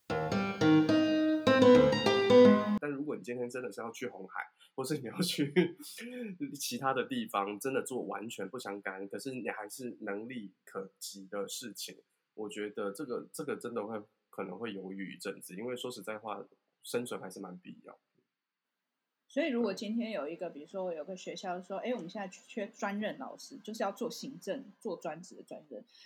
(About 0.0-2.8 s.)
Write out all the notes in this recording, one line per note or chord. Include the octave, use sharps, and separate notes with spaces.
D#2
G3
D#3
D#4
C4
B3
D2
A#5
G4
B3
G#3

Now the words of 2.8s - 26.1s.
但如果你今天真的是要去红海，或是你要去其他的地方，真的做完全不相干，可是你还是能力可及的事情，我觉得这个这个真的会可能会犹豫一阵子，因为说实在话，生存还是蛮必要。所以如果今天有一个，比如说有个学校说，哎，我们现在缺专任老师，就是要做行政、做专职的专任，